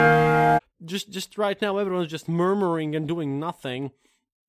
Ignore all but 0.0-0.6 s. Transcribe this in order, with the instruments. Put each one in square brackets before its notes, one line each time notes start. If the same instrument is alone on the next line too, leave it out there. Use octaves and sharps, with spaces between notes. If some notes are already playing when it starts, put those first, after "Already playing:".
Already playing: [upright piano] D#3 A#3 F5 G#5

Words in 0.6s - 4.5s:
just just right now everyone's just murmuring and doing nothing